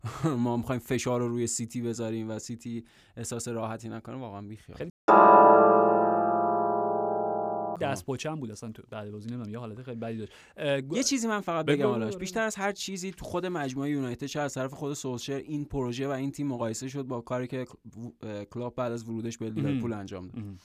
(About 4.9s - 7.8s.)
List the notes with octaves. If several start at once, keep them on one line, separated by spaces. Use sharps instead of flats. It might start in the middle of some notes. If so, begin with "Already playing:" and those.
A2 F3 G3 G#3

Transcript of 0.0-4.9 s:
ما می‌خوایم فشار رو روی سیتی بذاریم و سیتی احساس راحتی نکنه واقعا بیخیال خیلی.